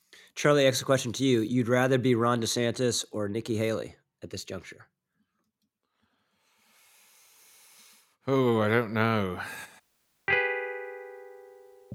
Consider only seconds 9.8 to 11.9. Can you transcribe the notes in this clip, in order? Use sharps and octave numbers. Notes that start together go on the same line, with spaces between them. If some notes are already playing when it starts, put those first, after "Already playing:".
G4 G#4 B4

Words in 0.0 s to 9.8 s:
charlie ask a question to you you'd rather be ron desantis or nikki haley at this juncture Oh, I don't know.